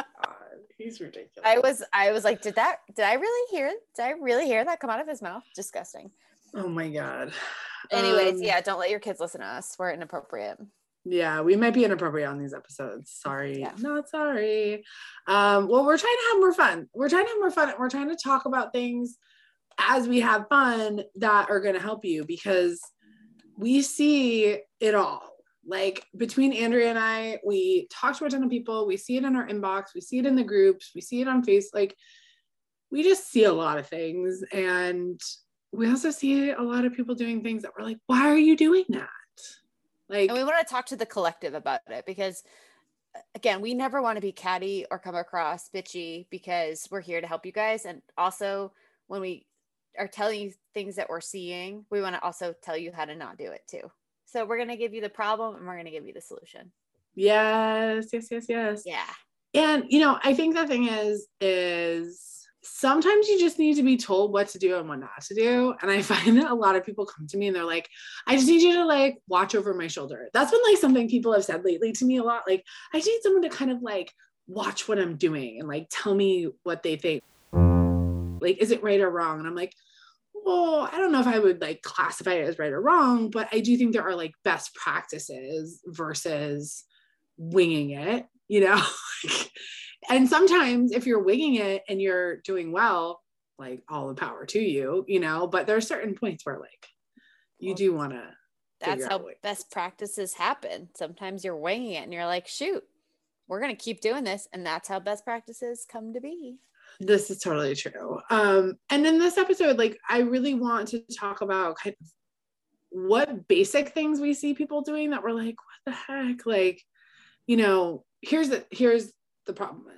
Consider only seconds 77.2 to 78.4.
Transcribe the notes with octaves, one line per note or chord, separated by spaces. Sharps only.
F2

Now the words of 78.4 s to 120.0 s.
Like, is it right or wrong? And I'm like, well, I don't know if I would like classify it as right or wrong, but I do think there are like best practices versus winging it, you know? and sometimes if you're winging it and you're doing well, like all the power to you, you know, but there are certain points where like you do want to. That's how best practices happen. Sometimes you're winging it and you're like, shoot, we're going to keep doing this. And that's how best practices come to be. This is totally true. Um, and in this episode, like I really want to talk about kind of what basic things we see people doing that we're like, what the heck? Like, you know, here's the here's the problem.